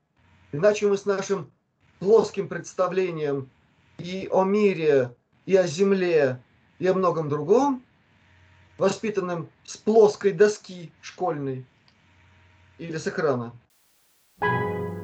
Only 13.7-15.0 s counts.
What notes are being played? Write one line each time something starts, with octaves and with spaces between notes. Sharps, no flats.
G2 B2 F3 G#4 G#5 B5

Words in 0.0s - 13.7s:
Иначе мы с нашим плоским представлением и о мире, и о земле, и о многом другом, воспитанным с плоской доски школьной или с экрана,